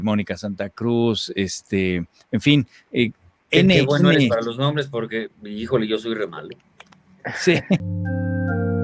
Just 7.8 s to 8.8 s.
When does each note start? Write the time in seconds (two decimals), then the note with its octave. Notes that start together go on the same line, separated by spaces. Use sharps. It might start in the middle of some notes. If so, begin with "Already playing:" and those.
Already playing: G2 F3
8.06 C4 C5
8.48 A#3 A#4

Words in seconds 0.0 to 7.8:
Mónica Santa Cruz, este, en fin. Eh, qué, bueno eres para los nombres porque, híjole, yo soy re malo. Sí.